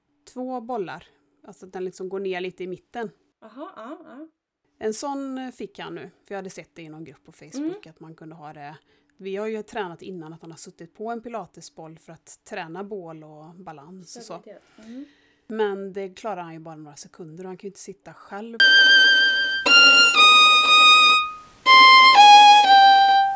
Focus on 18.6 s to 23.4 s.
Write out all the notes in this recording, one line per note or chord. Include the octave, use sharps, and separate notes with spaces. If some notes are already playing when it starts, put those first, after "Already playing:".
Already playing: G6
F6
D#6
D#6
C6
G#5
G5